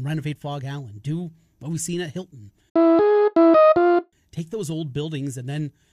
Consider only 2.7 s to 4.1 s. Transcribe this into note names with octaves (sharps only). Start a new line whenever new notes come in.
E4
G#4
E4
D#5
F4